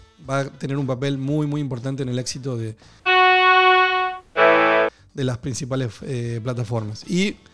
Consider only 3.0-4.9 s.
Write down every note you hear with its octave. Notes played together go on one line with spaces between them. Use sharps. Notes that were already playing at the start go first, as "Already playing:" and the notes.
F#4
A2 E3